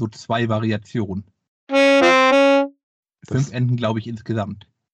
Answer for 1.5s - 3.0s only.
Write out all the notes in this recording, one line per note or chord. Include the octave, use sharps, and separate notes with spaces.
C#4
F3 C4
C#4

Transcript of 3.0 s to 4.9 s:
Fünf Das- Enden, glaube ich, insgesamt.